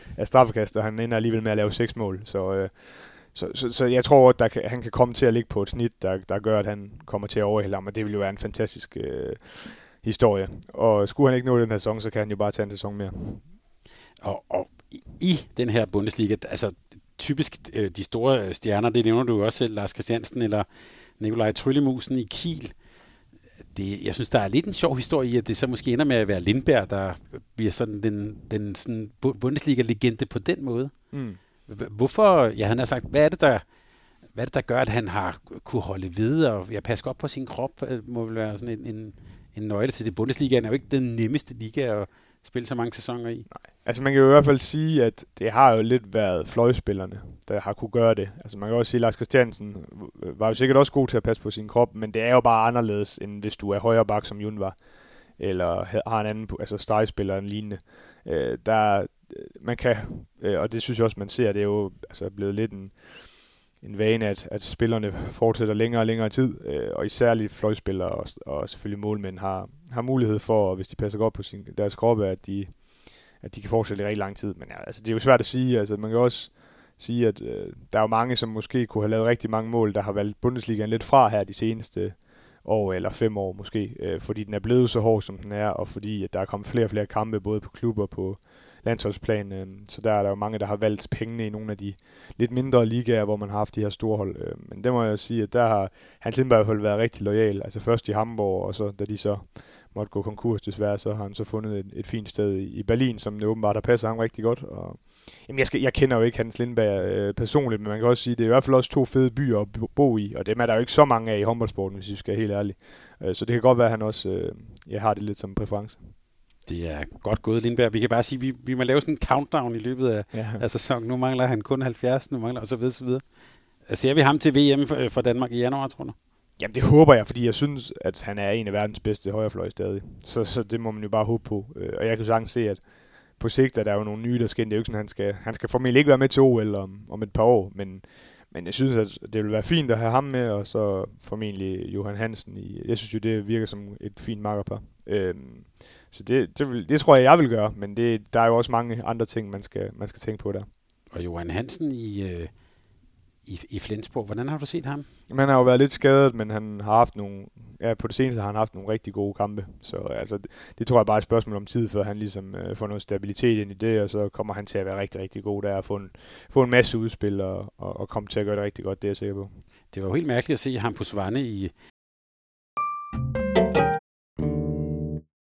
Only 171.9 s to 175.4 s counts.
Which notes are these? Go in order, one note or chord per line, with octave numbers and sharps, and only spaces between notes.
D6
D1 C3
D2 G3 C5
F#3 A3 A#3
D#3 C#4 G#4 A#4 G5
D#2 D3